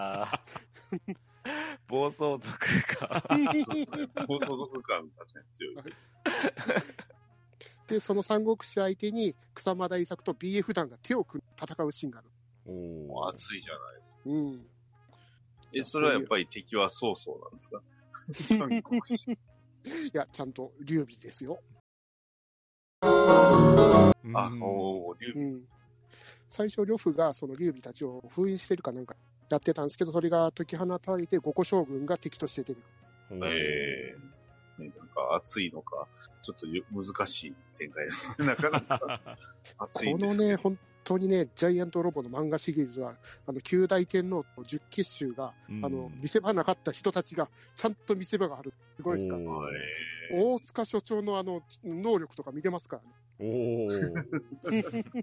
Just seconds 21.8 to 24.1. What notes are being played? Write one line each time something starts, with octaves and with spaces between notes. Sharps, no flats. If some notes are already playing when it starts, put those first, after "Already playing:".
F#3 G#3 F4
F3 F#3 A#3 C#4 D#4 F4
A#1 D#2 C#5
A3 D4 E4 G#4
G2 C3 E3 F#3 C#6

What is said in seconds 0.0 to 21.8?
やー暴走族か。高等族感確かに強い。で、その三国志相手に草間大作と BF 団が手を組んで戦うシーンがある。おー熱いじゃないですか。うん。え、それはやっぱり敵は曹操なんですか？いや、ちゃんと劉備ですよ。